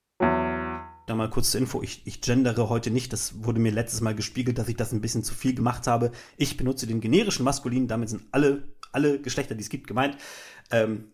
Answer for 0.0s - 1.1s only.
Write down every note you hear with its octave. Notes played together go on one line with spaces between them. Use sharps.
E2 F#3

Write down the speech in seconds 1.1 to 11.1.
noch mal kurz zur Info, ich, ich gendere heute nicht, das wurde mir letztes Mal gespiegelt, dass ich das ein bisschen zu viel gemacht habe. Ich benutze den generischen Maskulin, damit sind alle, alle Geschlechter, die es gibt, gemeint. Ähm,